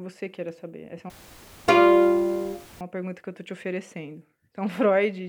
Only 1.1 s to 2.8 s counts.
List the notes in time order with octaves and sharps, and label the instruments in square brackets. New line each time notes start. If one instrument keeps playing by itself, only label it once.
[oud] G3 F4 D5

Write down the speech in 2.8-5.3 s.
uma pergunta que eu tô te oferecendo. Então, Freud